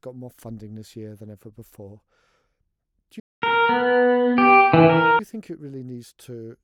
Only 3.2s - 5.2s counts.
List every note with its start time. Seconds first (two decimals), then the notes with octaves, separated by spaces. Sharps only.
3.43 A#4
3.69 B3
4.38 G4
4.73 E3
4.89 A#4